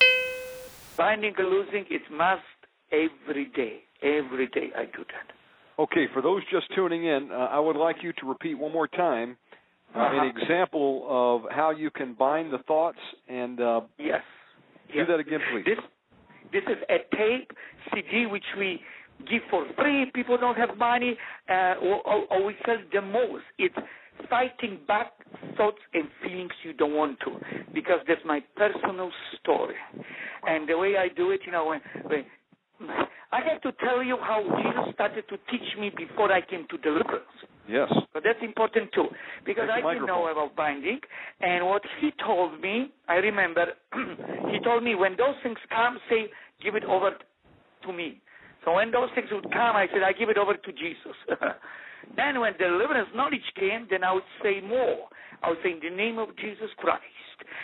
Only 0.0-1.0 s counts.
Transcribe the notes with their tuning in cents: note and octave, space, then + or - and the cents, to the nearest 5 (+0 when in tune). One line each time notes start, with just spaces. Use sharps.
C5 -45